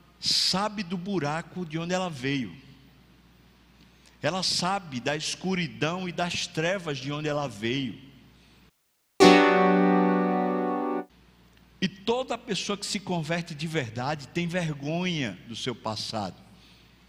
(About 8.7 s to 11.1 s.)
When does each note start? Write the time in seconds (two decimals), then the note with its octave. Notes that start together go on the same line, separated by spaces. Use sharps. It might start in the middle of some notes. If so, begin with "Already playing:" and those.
9.20 F#3 B3 D4 F#4 G4